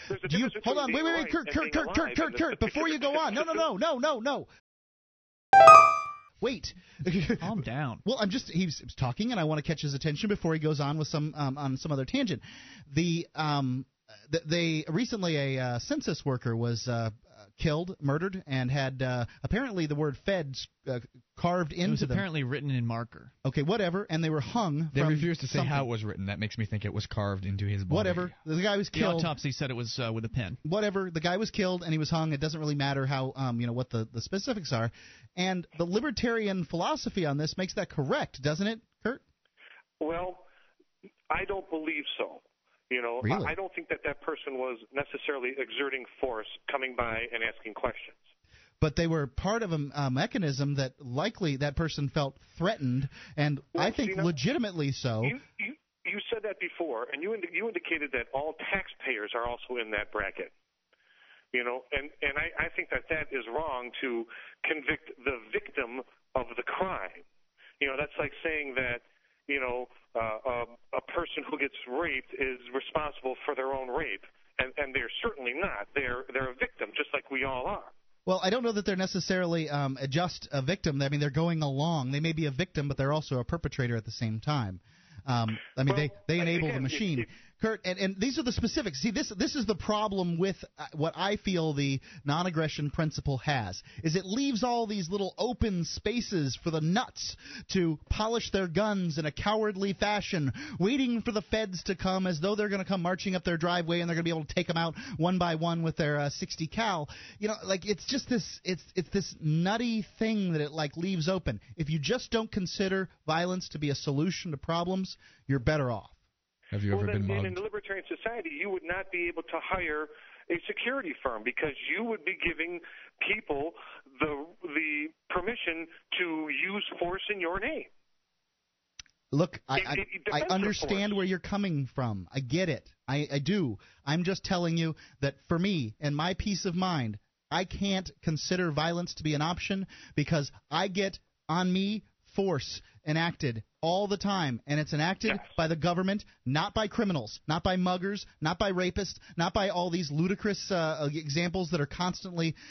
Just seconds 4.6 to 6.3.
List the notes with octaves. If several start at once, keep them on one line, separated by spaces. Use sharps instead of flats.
G5
E5
D#6
D6